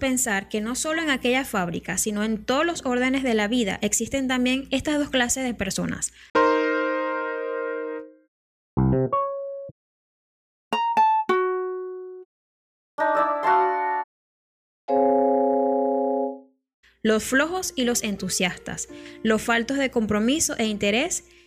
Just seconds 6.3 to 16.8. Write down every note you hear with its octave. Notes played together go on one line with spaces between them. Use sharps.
D#4 A#4 C5 C6
C2
C3
C#5
A#5
A5
F#4
D4 D#4
E4 D5 E6
F#4 F5 A5 C6
C4 G#4 C5 C#5 F5 G#5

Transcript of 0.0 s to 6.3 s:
pensar que no solo en aquella fábrica, sino en todos los órdenes de la vida existen también estas dos clases de personas,